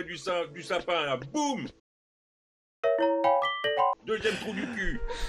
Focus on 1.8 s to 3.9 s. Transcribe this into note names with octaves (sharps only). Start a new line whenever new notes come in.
A#4 C#5 E5
E4 C#5 A#5
C#5 F5 G5 G#5 B5
D6 B6 G7
A4 D5 A#6 F#7
C#5 F#5 G5 B5 C6